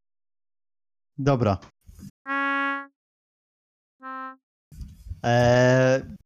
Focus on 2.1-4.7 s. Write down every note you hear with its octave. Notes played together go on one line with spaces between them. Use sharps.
C#4
C4